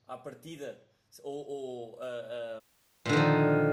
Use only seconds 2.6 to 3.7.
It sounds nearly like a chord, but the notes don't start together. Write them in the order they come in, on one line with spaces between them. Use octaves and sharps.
A#2 D3 D#3 F3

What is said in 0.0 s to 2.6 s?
à partida ou, ou a,